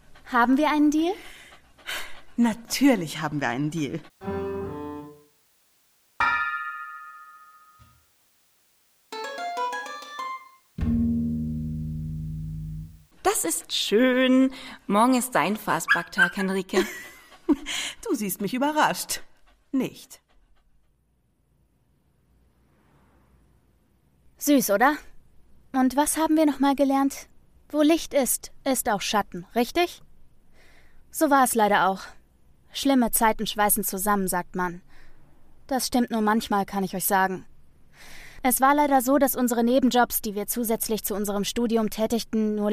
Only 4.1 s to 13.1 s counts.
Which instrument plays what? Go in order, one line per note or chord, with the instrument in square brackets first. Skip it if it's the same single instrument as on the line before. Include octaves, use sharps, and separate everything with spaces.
[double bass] F2 G3
D3
[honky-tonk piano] D#6 F6 A6 A#6 D7 D#7
[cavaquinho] A4
C#5
F5
B4
G#5
D5
D5
C6
[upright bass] G1 D#2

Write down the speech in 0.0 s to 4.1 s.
Haben wir einen Deal? Natürlich haben wir einen Deal.